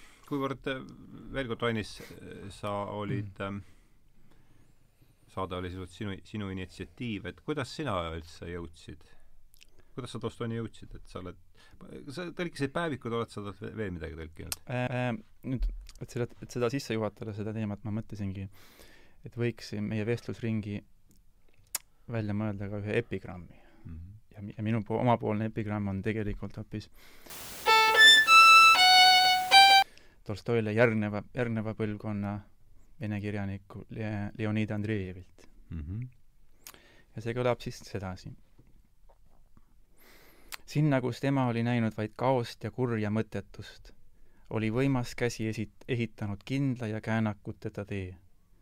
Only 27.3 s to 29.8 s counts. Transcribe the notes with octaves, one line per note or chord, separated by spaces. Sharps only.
A4
A6
E6
F#5
G5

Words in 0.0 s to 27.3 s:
kuivõrd veel kord, Rainis, sa olid mm. saade oli sinu, sinu initsiatiiv, et kuidas sina üldse jõudsid kuidas sa Tolstoini jõudsid, et sa oled, sa tõlkisid päevikud, oled sa veel midagi tõlkinud äh, äh,? Nüüd, et seda, et seda sisse juhatada, seda teemat, ma mõtlesingi, et võiks meie vestlusringi välja mõelda ka ühe epigrammi mm. -hmm. ja, ja minu po-, omapoolne epigramm on tegelikult hoopis